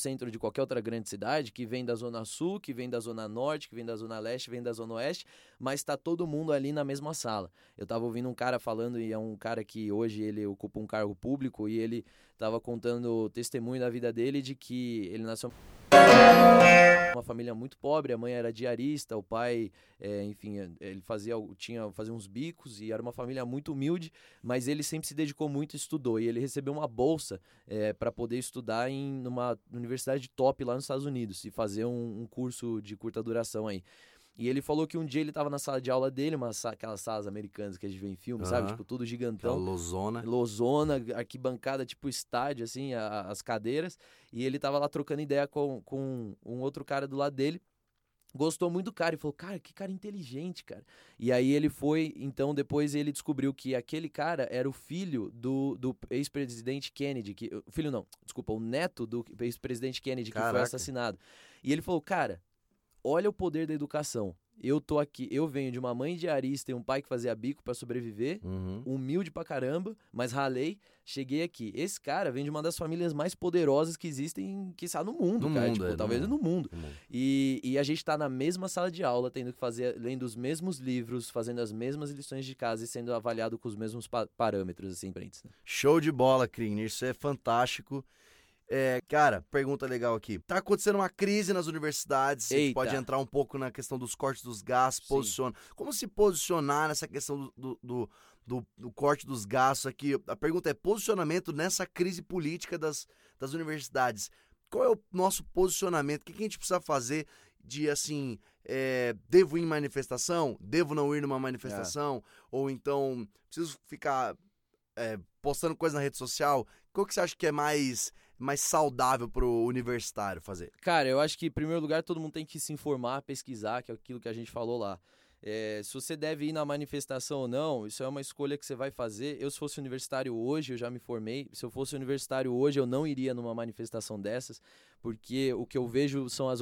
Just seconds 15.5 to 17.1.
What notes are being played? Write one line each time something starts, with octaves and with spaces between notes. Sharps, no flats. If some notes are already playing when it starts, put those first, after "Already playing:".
E3 G3 C#4 F4 C#5
C3 F#3 A#3 B3 B4 D#5
F2 A2 F4
F3 G5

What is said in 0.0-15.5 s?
centro de qualquer outra grande cidade, que vem da Zona Sul, que vem da Zona Norte, que vem da Zona Leste, vem da Zona Oeste, mas está todo mundo ali na mesma sala. Eu estava ouvindo um cara falando, e é um cara que hoje ele ocupa um cargo público, e ele estava contando o testemunho da vida dele de que ele nasceu